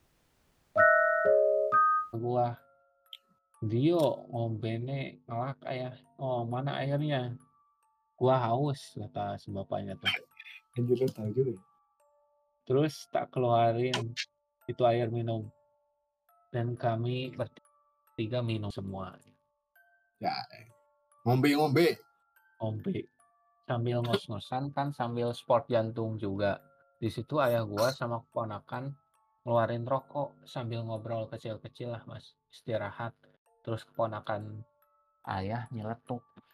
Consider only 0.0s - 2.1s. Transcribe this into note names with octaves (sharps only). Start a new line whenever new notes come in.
D#5 E5 E6 F#6 A#6
G#4 C#5 D#5
D#6 G6